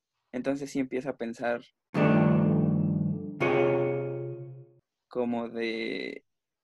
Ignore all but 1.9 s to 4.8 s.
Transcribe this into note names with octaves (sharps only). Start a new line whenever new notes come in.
G2 D#3 F3 A3 D4
C3 F4 G#4 C#5